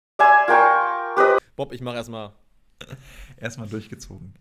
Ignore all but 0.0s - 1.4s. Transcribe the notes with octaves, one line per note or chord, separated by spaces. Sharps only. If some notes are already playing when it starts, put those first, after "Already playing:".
D5 E5 G#5 C6
F4 A#4 G5 C#6
G4 B4 C5 D#5